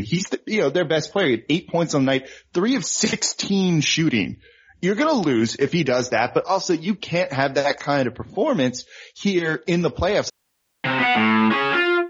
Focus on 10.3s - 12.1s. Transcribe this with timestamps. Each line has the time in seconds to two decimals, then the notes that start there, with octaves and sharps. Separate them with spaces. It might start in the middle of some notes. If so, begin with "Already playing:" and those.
10.85 C3
10.99 B3 F#5
11.15 A2
11.51 C#4 G#4
11.73 F4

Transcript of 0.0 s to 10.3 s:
He's the, you know, their best player. He had eight points on the night, three of 16 shooting. You're going to lose if he does that, but also you can't have that kind of performance here in the playoffs.